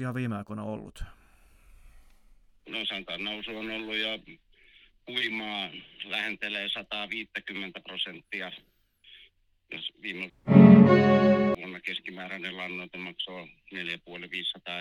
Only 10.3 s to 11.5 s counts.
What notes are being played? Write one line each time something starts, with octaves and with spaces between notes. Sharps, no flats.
G2 C#3 F#3 G3 A3
G#3 F#4 C#5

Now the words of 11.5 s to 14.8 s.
vuonna keskimääräinen lannoite maksoi 4,5-500